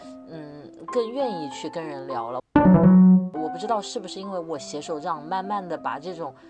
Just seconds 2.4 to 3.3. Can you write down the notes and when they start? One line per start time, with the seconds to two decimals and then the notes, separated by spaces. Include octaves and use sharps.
2.56 D4
2.65 F#3
2.74 E3
2.83 F#3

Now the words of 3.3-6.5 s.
我不知道是不是因为我写手账，慢慢的把这种。